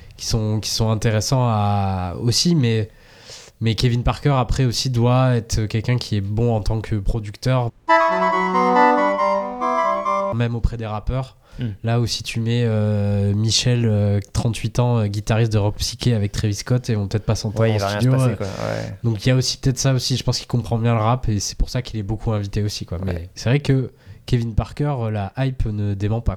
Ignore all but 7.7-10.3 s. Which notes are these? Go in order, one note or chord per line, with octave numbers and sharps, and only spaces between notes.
E4 A5 B5
C#6 D#6
F#3 A5 B5
B5 C#6
F#3 B5 C#6
B3 A#5 C6
D4 A5 B5
G3 B5 C#6
G3 A#5 C6
B3
E4 C6 D6
B5
G3 C6
C#6
G3 C6 D6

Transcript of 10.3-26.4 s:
même auprès des rappeurs. Mm. Là où si tu mets euh, Michel, euh, 38 ans, euh, guitariste de rock psyché avec Travis Scott, ils vont peut-être pas s'entendre Ouais, en studio. passer euh, quoi. ouais. donc il y a aussi peut-être ça aussi, je pense qu'il comprend bien le rap et c'est pour ça qu'il est beaucoup invité aussi. Quoi. Mais c'est vrai que Kevin Parker, euh, la hype ne dément pas.